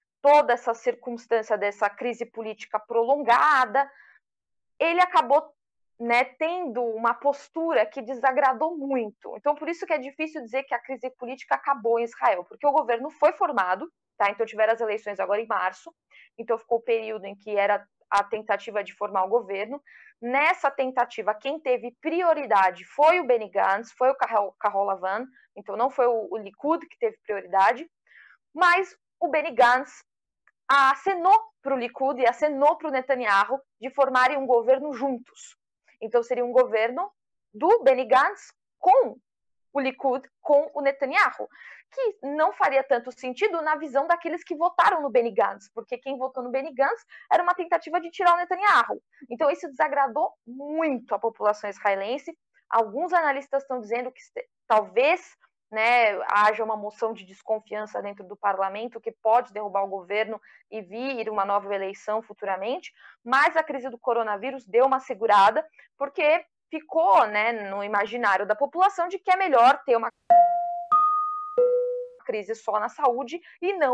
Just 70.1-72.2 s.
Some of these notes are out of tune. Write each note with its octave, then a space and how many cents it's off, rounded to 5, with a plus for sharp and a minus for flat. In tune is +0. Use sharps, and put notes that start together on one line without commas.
F5 +0
D#6 -10
B4 +0